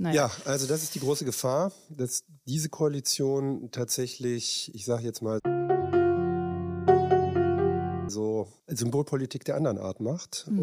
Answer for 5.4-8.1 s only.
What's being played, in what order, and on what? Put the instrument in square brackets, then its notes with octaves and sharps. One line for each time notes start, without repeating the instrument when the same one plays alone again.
[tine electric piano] C#3 [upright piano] F4
[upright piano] F#4
[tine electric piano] F#2
[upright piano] F4
[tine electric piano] F3
F#2
[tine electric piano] C#3 [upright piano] F#4
[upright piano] F#4
[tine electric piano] F#2
[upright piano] F4
[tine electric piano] F3 [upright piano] G4